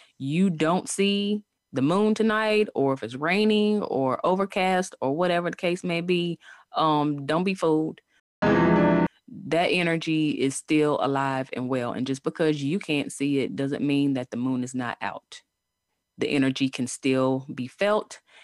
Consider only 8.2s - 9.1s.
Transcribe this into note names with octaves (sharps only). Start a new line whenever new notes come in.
E2 C3 E3 G#3
F3
G#3
D4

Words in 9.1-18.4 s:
that energy is still alive and well. And just because you can't see it doesn't mean that the moon is not out. The energy can still be felt